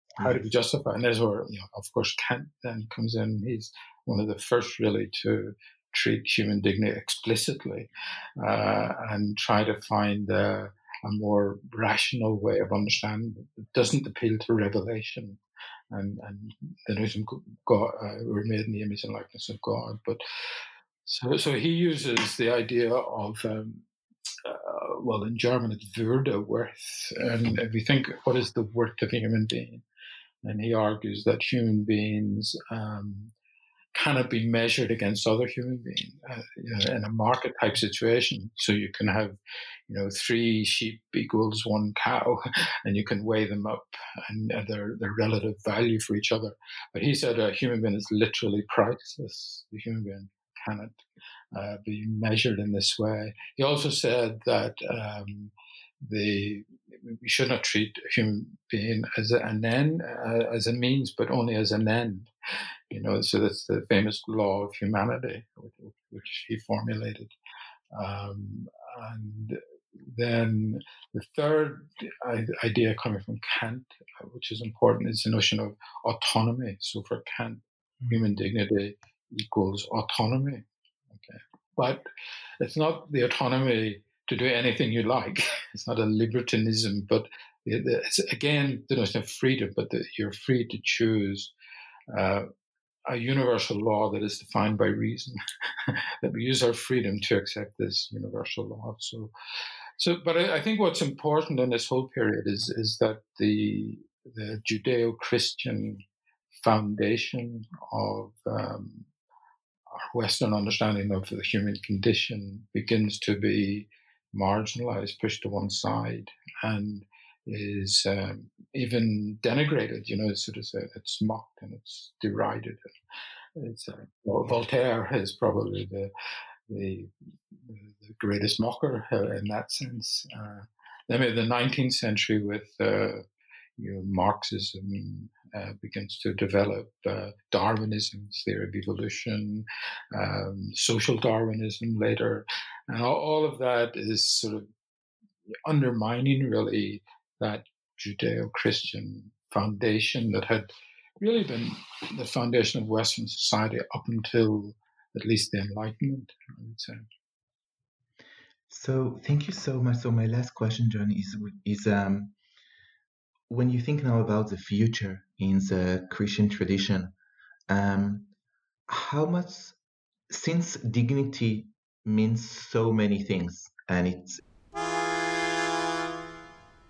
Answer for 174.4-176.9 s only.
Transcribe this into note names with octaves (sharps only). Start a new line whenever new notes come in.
E3 F4 G#4